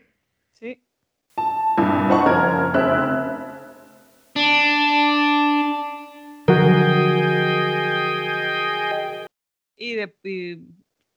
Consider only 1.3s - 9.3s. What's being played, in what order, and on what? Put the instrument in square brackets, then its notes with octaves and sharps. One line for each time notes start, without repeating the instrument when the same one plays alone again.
[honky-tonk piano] A5
C2 G2 A#2
D4 C5 D#5 F#5 A5 C#6
F#1 F3 C#4 A#4 F6 G#6
F1 C#3 C4 E5 F#6
[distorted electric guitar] D4
[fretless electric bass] D3 F3 F#3 [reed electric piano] F#4 A#4 [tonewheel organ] G#4 D#5 G5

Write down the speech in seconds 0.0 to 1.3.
Sí.